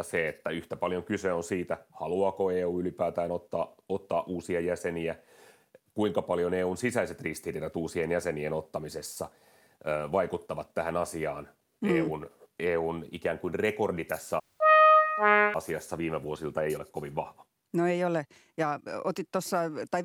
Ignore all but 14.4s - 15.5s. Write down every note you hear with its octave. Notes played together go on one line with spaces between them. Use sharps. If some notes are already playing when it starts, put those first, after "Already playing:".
D#5
G#3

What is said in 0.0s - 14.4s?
se, että yhtä paljon kyse on siitä, haluaako EU ylipäätään ottaa, ottaa uusia jäseniä, kuinka paljon EUn sisäiset ristiriidat uusien jäsenien ottamisessa vaikuttavat tähän asiaan. Mm. EUn, EUn ikään kuin rekordi tässä